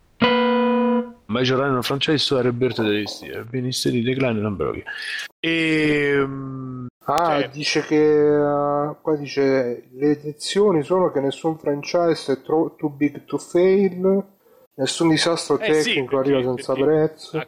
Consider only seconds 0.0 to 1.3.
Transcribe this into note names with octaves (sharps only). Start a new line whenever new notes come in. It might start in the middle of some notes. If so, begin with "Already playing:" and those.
A#3 B4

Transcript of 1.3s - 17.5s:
Major Rhino franchise su Roberto Tedeschi, benissimo di Decline non bloghi. E Ah, cioè... dice che uh, qua dice le edizioni sono che nessun franchise è tro- too big to fail Nessun disastro eh tecnico sì, arriva senza prezzo.